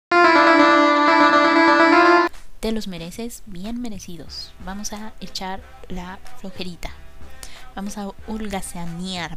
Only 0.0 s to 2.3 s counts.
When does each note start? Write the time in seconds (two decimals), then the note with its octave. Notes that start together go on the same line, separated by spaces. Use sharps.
0.12 F4
0.24 E4
0.35 D4
0.47 E4
0.59 D4
1.08 E4
1.21 D4
1.33 D4
1.45 E4
1.56 E4
1.68 D4
1.80 E4
1.92 F4
2.05 F4